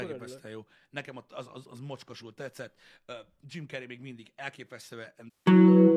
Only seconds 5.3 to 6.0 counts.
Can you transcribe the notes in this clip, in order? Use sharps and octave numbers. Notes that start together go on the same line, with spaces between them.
F#3 E4
B4